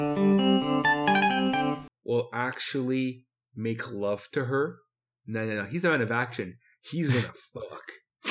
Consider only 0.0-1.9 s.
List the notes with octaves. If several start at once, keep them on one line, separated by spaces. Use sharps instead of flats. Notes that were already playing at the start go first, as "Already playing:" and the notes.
Already playing: D3
G3
C4
D3
D3 A5
G3 G#5
G5
G#5
C4 G5
D3 G5